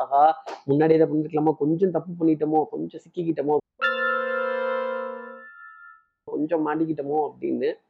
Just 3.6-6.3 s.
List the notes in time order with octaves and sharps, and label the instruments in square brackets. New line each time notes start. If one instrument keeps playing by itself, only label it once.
[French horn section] A#3 B4 C5 [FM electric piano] E6 F6 A6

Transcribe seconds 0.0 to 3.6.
ஆகா முன்னாடி இதை பண்ணிருக்கலாமா? கொஞ்சம் தப்பு பண்ணிட்டோமோ? கொஞ்சம் சிக்கிக்கிட்டோமோ?